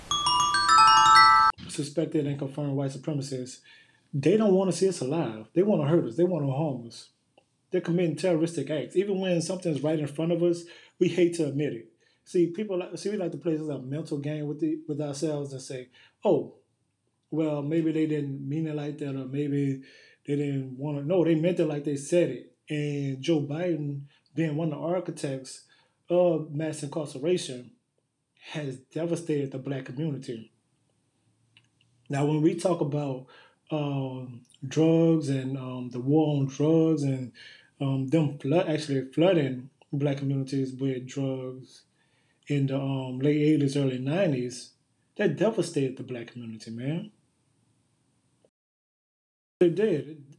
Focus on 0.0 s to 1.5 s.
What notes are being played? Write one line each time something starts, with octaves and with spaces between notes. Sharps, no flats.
D6
B5
D6
G6
E6 A6
A5
B5
D6
E6
G6 B6